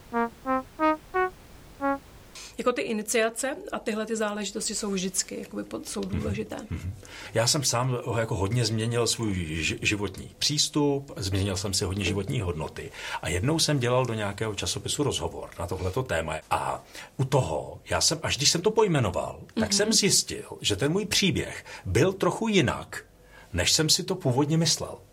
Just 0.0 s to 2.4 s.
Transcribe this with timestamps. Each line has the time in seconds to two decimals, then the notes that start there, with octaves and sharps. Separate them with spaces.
0.14 A#3
0.47 C4
0.81 D#4
1.15 F#4
1.82 C#4